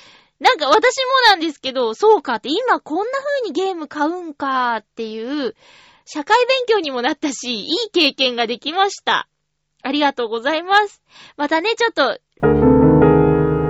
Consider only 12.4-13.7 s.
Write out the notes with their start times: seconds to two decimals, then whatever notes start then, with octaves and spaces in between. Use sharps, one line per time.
12.43 D2 G#4 A#4
12.62 C3 A4 B4
12.82 D#3 A4 B4
13.02 G#4 A#4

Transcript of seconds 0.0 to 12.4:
なんか私もなんですけど、そうかって、今こんな風にゲーム買うんかっていう、社会勉強にもなったし、いい経験ができました。ありがとうございます。またね、ちょっと、